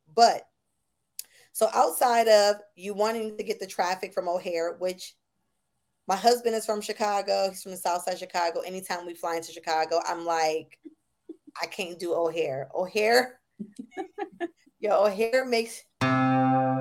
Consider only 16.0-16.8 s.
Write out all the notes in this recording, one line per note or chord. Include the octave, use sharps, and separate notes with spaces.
C3